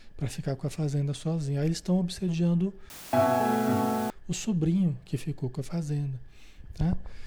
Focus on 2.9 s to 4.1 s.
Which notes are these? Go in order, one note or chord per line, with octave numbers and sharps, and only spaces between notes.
B2 E5 G#5
A3
B2